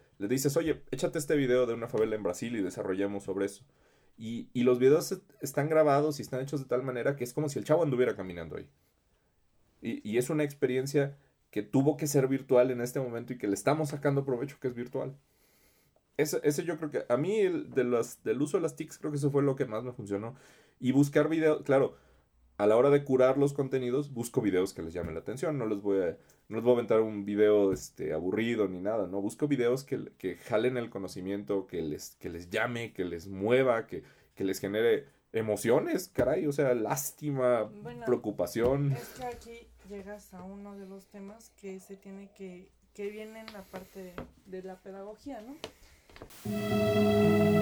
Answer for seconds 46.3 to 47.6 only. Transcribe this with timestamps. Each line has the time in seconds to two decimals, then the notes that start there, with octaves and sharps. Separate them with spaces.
46.45 G#2 E5
46.71 G#2
46.96 G#3
47.22 E3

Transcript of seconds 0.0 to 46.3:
le dices, oye, échate este video de una favela en Brasil y desarrollamos sobre eso. Y, y los videos están grabados y están hechos de tal manera que es como si el chavo anduviera caminando ahí. Y, y es una experiencia que tuvo que ser virtual en este momento y que le estamos sacando provecho que es virtual. Ese, ese, yo creo que a mí de las, del uso de las TICs creo que eso fue lo que más me funcionó. Y buscar videos, claro, a la hora de curar los contenidos, busco videos que les llamen la atención. No les voy a, no les voy a aventar un video este, aburrido ni nada, ¿no? Busco videos que, que jalen el conocimiento, que les, que les llame, que les mueva, que, que les genere emociones, caray, o sea, lástima, preocupación. Es que aquí llegas a uno de los temas que se tiene que, que viene en la parte de la pedagogía, ¿no?